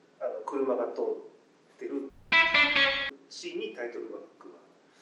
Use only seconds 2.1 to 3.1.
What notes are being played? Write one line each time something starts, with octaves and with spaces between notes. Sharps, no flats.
E4
D4
C#4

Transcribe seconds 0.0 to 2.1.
あの車が通ってる